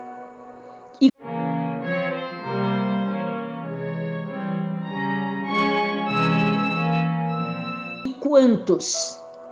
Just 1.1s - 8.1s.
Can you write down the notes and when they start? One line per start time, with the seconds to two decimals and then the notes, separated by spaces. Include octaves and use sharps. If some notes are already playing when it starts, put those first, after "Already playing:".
1.21 C#3 E3 A#3 C#4
1.81 F3 C4 C#5
2.12 C5
2.43 C3 G3 A#3
3.03 E3 A#3 C#4
3.64 C3 E3 G#3 C#5
4.25 E3 G3 C4
4.86 C#3 G3 C#4 A#5
5.46 F3 G#3 C#4 C#6
6.07 C3 E3 G#3 C#4 E6
6.68 E3 A#3 C#4
7.29 A#2 F3 C4 E6